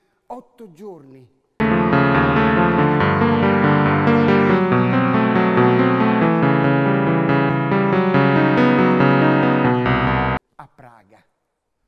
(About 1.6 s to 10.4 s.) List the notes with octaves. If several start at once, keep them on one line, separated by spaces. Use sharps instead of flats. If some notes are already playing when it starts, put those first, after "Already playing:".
Already playing: D#2 C#3 A3
F3
C#3
D#2
A3
F3
D3
G2
A#3
G3
D3
G2
A#3
G3
F#3
B2
C4
A3
F#3
B2
C4
A3
E3
C#3
C#3
G3
E3
C#3
C#3
G3
F#3
C#3
D#4
B3
F#3
C#3
D#4
B3
B2
C2
C2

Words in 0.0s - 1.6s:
otto giorni